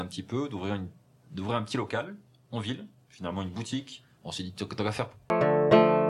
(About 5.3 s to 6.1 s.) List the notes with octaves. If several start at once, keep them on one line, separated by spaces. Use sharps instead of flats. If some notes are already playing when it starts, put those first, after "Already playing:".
Already playing: F3 A3 C#5
D3
F3 A3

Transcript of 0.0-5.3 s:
un petit peu, d'ouvrir une, d'ouvrir un petit local en ville, finalement une boutique. On s'est dit tant qu'à faire,